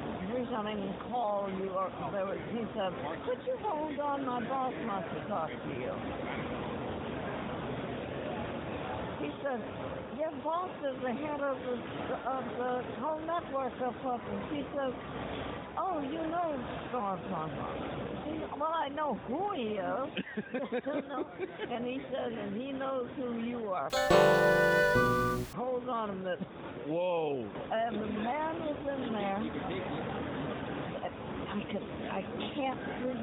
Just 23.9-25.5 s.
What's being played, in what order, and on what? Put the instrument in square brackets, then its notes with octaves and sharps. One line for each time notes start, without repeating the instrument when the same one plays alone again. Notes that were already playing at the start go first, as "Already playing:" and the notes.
[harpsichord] C4 F#5 [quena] D5
[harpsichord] D3 G3 F#4 [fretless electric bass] F3 [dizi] B4
[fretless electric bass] A#1 B2 [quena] D6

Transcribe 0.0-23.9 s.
the reason I didn't call you." Or there was, he said, "Could you hold on? My boss wants to talk to you." He said, "Your boss is the head of the of the whole network of puppets." He says, "Oh, you know Papa." He Well, I know who he is. And he says, and he knows who you are.